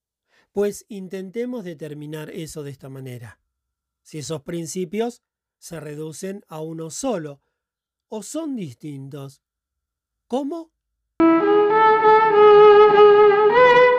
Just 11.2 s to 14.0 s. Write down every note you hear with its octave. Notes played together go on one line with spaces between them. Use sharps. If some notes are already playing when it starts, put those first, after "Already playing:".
Already playing: E4
G#4
A4
A4
G#4
G#4
B4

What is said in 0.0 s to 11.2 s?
Pues intentemos determinar eso de esta manera. Si esos principios se reducen a uno solo o son distintos. ¿Cómo?